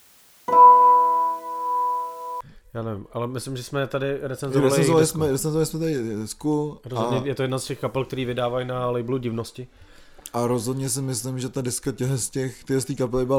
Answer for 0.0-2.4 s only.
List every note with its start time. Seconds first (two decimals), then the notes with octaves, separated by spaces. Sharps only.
0.48 E4 B4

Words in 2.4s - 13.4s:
já nevím, ale myslím, že jsme tady recenzovali Recenzovali jsme, recenzovali jsme tady desku Rozhodně a, je to jedna z těch kapel, který vydávají na labelu Divnosti. A rozhodně si myslím, že ta deska těch z těch, těch z té kapely byla